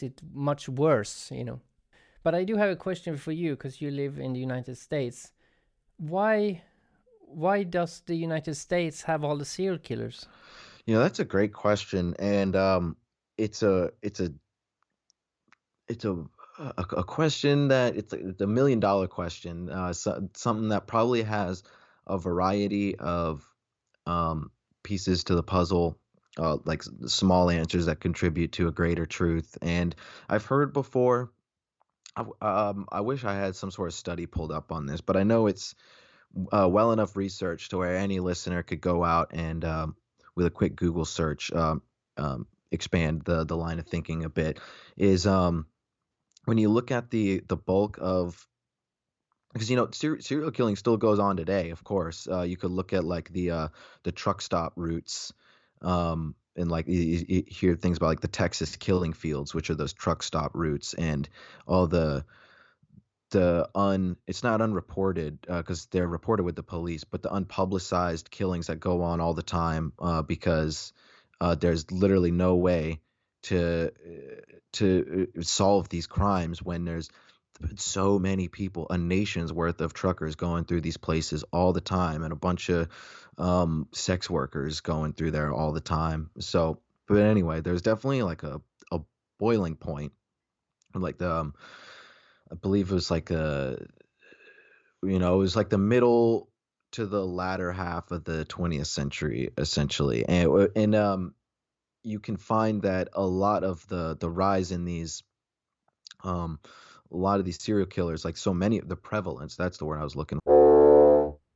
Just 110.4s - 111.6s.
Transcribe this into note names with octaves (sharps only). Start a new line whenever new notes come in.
D2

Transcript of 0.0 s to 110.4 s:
it much worse, you know. But I do have a question for you because you live in the United States. Why, why does the United States have all the serial killers? You know, that's a great question, and um, it's a it's a it's a a, a question that it's a, it's a million dollar question. Uh, so, something that probably has a variety of um, pieces to the puzzle, uh, like small answers that contribute to a greater truth. And I've heard before. I, um, I wish I had some sort of study pulled up on this, but I know it's uh, well enough research to where any listener could go out and um, with a quick Google search um, um, expand the the line of thinking a bit is um, when you look at the the bulk of because you know ser- serial killing still goes on today of course uh, you could look at like the uh, the truck stop routes um, and like you, you hear things about like the Texas killing fields which are those truck stop routes and all the the un it's not unreported because uh, they're reported with the police but the unpublicized killings that go on all the time uh, because uh, there's literally no way to to uh, solve these crimes when there's so many people a nation's worth of truckers going through these places all the time and a bunch of um, sex workers going through there all the time. So but anyway there's definitely like a, a boiling point. Like the um, I believe it was like a, you know, it was like the middle to the latter half of the 20th century, essentially, and and um, you can find that a lot of the the rise in these, um, a lot of these serial killers, like so many, of the prevalence, that's the word I was looking